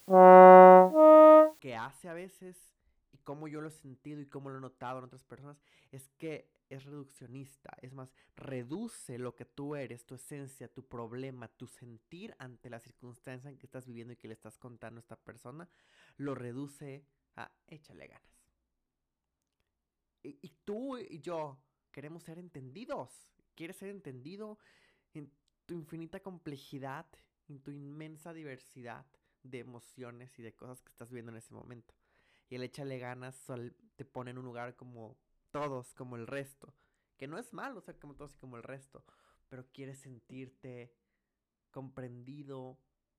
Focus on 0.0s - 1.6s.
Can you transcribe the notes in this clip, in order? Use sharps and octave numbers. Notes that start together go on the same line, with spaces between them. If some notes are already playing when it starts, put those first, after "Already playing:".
F#3
D#4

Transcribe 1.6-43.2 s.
que hace a veces, y cómo yo lo he sentido y cómo lo he notado en otras personas, es que es reduccionista. Es más, reduce lo que tú eres, tu esencia, tu problema, tu sentir ante la circunstancia en que estás viviendo y que le estás contando a esta persona, lo reduce a échale ganas. Y, y tú y yo queremos ser entendidos. Quieres ser entendido en tu infinita complejidad, en tu inmensa diversidad de emociones y de cosas que estás viendo en ese momento. Y el échale ganas te pone en un lugar como todos, como el resto. Que no es malo ser como todos y como el resto, pero quieres sentirte comprendido